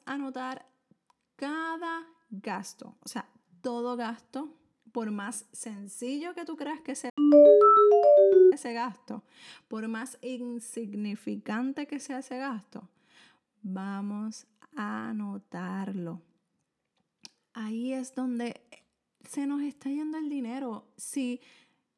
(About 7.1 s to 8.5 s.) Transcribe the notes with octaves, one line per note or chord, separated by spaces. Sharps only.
D4
D5
G#4
E6
G#4
F5
D5
G4
F#4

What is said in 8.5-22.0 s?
ese gasto, por más insignificante que sea ese gasto, vamos a anotarlo ahí es donde se nos está yendo el dinero. Si